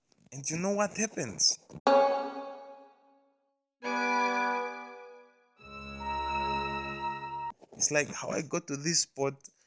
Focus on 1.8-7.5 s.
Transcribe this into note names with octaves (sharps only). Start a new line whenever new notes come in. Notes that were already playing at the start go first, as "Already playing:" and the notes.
C#4
G3 B3 B4 G#5 D6
C#2 G#3 E6
A#5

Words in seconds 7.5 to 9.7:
It's like how I got to this spot,